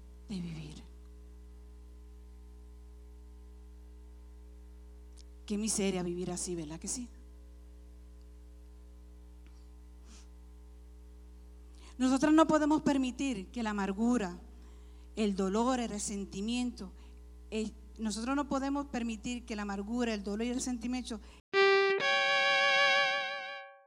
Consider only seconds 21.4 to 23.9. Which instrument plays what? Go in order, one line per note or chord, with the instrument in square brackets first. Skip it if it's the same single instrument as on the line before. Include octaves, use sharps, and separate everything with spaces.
[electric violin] G4
C#5 G5